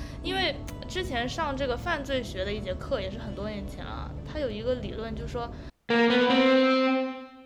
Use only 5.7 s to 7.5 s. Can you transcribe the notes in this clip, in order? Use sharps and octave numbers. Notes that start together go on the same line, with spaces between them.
A#3
B3
C4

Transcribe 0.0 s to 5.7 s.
因为之前上这个犯罪学的一节课也是很多年前了，它有一个理论就是说，